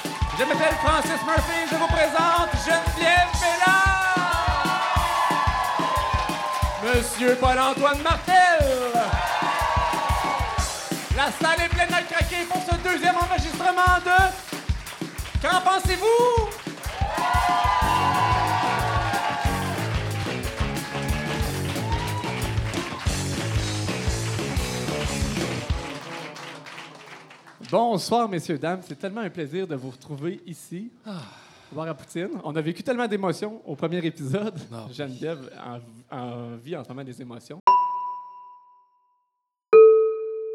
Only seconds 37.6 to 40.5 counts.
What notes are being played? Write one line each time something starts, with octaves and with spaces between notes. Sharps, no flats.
B5
A4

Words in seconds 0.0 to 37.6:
je m'appelle Francis Murphy, je vous présente Geneviève Bellard. Monsieur Paul-Antoine Martel. La salle est pleine à craquer pour ce deuxième enregistrement de... Qu'en pensez-vous? Bonsoir, messieurs, dames. C'est tellement un plaisir de vous retrouver ici, au bar à Poutine. On a vécu tellement d'émotions au premier épisode. Geneviève en, en vit en ce moment des émotions.